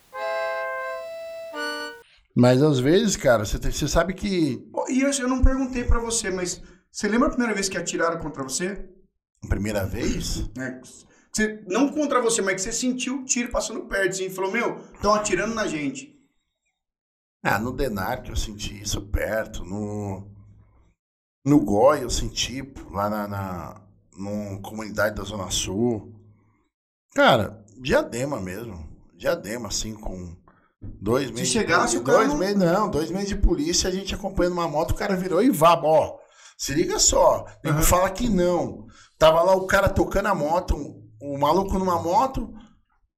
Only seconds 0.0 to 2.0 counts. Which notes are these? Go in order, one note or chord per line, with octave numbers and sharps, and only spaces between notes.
G#4 C5 E5
E5
D4 A#4 F#6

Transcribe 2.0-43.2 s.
Mas às vezes, cara, você, tem- você sabe que. E eu, eu não perguntei pra você, mas você lembra a primeira vez que atiraram contra você? Primeira vez? É, você- não contra você, mas que você sentiu o tiro passando perto, assim, e falou, meu, estão atirando na gente. Ah, no Denarc eu senti isso perto. No. No Goi eu senti lá na, na numa comunidade da Zona Sul. Cara, diadema mesmo. Diadema, assim, com dois meses. de chegasse, polícia- o cara dois não- meses, não, dois meses de polícia, a gente acompanhando uma moto, o cara virou e vá, ó. Se liga só. Aham. fala que não. Tava lá o cara tocando a moto, o maluco numa moto,